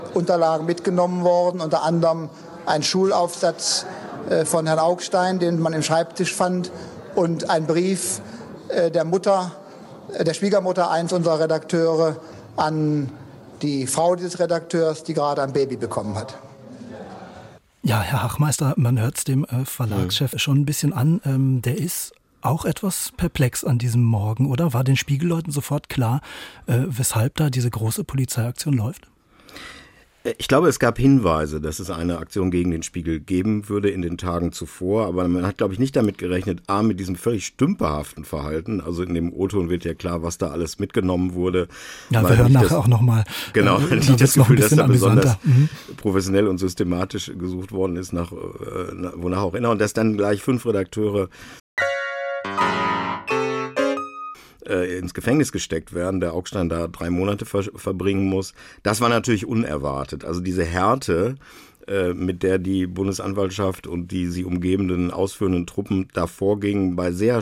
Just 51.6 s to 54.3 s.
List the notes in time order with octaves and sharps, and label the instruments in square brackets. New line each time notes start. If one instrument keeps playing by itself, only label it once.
[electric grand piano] C#5 F5 F6 F#6 A#6 B6
G2
A1 F#2 G#3 A#5 B5 D#6
C3 A4 C#6 D#7 E7
C#4 G#4 C5 D5
D#6